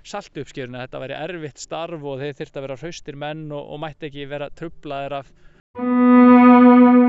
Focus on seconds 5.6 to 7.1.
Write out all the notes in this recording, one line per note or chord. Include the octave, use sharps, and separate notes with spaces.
B3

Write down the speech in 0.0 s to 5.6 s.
saltuppskeruna, þetta væri erfitt starf og þeir þyrfti að vera hraustir menn og, og mætti ekki vera trublaðir af,